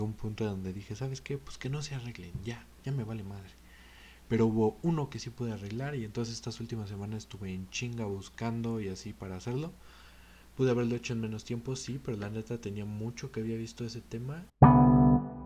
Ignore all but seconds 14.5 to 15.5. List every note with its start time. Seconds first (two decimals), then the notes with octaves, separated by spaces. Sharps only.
14.61 C2 D3 F#3 B3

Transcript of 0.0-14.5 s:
un punto donde dije, ¿sabes qué? Pues que no se arreglen, ya, ya me vale madre. Pero hubo uno que sí pude arreglar y entonces estas últimas semanas estuve en chinga buscando y así para hacerlo. Pude haberlo hecho en menos tiempo, sí, pero la neta tenía mucho que había visto ese tema